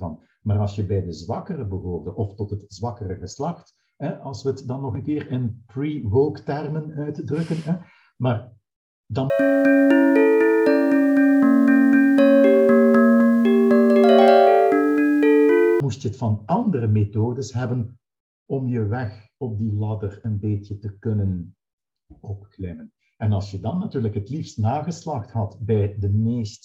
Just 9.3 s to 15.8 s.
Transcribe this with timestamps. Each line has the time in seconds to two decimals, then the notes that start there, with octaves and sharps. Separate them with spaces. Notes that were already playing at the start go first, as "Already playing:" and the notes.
Already playing: C#5 E5
9.39 C#4
9.65 C#4
9.90 E4
10.16 A4
10.40 E4
10.66 C#4 D5
10.92 C#4
11.17 C#4
11.42 A#3
11.68 C#4
11.93 C#4
12.18 A#3 C#5
12.44 G4
12.69 A#3
12.94 A#3
13.20 A#3
13.45 G4
13.71 A#3 D5
13.90 D5
13.96 G4
14.04 F5
14.09 C#5 E5
14.19 G4 G5
14.28 D5 F5
14.47 A4
14.72 D4
14.98 D4
15.23 A4
15.49 F4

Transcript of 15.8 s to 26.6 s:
moest je het van andere methodes hebben om je weg op die ladder een beetje te kunnen opklimmen. En als je dan natuurlijk het liefst nageslacht had bij de meest